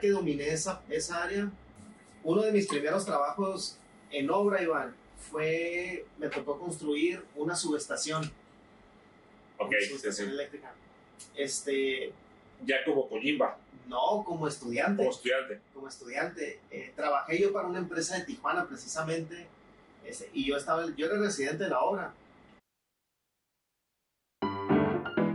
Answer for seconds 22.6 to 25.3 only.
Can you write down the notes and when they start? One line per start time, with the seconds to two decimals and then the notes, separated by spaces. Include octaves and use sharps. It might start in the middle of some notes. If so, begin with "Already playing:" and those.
24.42 G2 B5
24.69 E2 G2 D3 D#3 G3 A3
24.93 F4
25.05 F6
25.17 E3 G#3 B3 D4